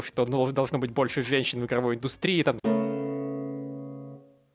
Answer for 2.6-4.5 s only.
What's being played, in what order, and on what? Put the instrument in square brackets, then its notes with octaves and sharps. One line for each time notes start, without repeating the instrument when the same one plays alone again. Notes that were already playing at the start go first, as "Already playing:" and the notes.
[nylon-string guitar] C#3 A3 B3 A#4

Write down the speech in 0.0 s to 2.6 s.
что ну, должно быть больше женщин в игровой индустрии, там